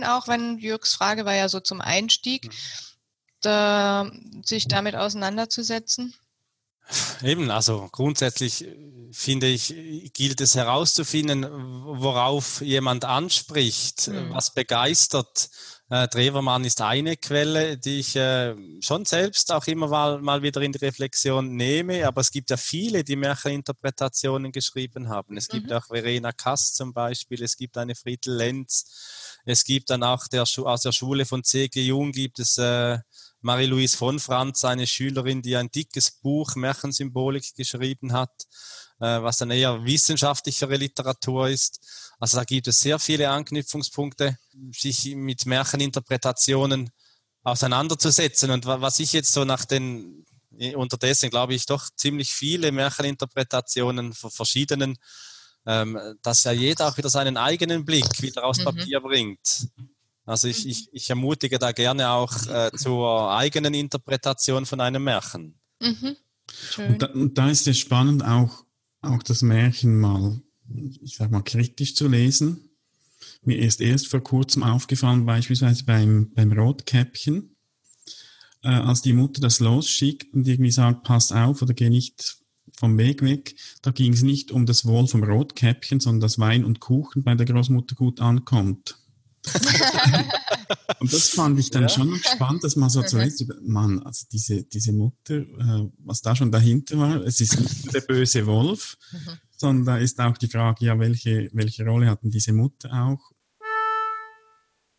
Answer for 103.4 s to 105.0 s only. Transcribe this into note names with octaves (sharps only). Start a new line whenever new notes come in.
A4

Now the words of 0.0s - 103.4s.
auch wenn Jürgs Frage war ja so zum Einstieg, mhm. da, sich damit auseinanderzusetzen? Eben, also grundsätzlich finde ich, gilt es herauszufinden, worauf jemand anspricht, mhm. was begeistert. Äh, Drewermann ist eine Quelle, die ich äh, schon selbst auch immer mal, mal wieder in die Reflexion nehme, aber es gibt ja viele, die Märcheninterpretationen geschrieben haben. Es gibt mhm. auch Verena Kass zum Beispiel, es gibt eine Friedel Lenz, es gibt dann auch der, aus der Schule von C.G. Jung gibt es äh, Marie-Louise von Franz, eine Schülerin, die ein dickes Buch Märchensymbolik geschrieben hat, äh, was dann eher wissenschaftlichere Literatur ist. Also da gibt es sehr viele Anknüpfungspunkte, sich mit Märcheninterpretationen auseinanderzusetzen. Und was ich jetzt so nach den, unterdessen glaube ich doch ziemlich viele Märcheninterpretationen von verschiedenen, ähm, dass ja jeder auch wieder seinen eigenen Blick wieder aufs mhm. Papier bringt. Also ich, ich, ich ermutige da gerne auch äh, zur eigenen Interpretation von einem Märchen. Mhm. Und, da, und da ist es spannend, auch, auch das Märchen mal, ich sag mal, kritisch zu lesen. Mir ist erst vor kurzem aufgefallen, beispielsweise beim, beim Rotkäppchen, äh, als die Mutter das losschickt und irgendwie sagt, pass auf oder geh nicht vom Weg weg. Da ging es nicht um das Wohl vom Rotkäppchen, sondern dass Wein und Kuchen bei der Großmutter gut ankommt. Und das fand ich dann ja. schon spannend, dass man so zuletzt, man, also diese, diese Mutter, äh, was da schon dahinter war, es ist nicht der böse Wolf, mhm. sondern da ist auch die Frage, ja, welche, welche Rolle hatten diese Mutter auch?